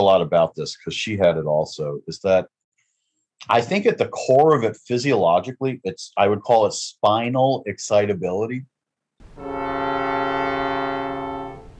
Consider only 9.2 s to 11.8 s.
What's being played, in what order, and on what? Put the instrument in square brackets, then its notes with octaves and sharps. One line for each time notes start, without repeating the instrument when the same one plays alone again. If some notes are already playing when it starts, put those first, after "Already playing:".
[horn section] C#3 F3 G4 A4